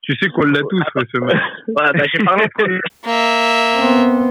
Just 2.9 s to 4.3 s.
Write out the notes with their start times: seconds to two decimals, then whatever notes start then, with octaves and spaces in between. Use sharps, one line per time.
3.05 A#3 E5
3.75 B3 C4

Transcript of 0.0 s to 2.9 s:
Tu sais qu'on l'a tous, ouais, ce match. Voilà, bah, j'ai parlé